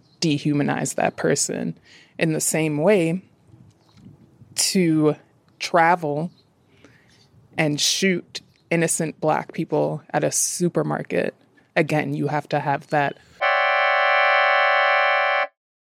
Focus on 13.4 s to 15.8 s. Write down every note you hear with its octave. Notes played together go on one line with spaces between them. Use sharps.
C#5 D5 E5 F#5 G5 C6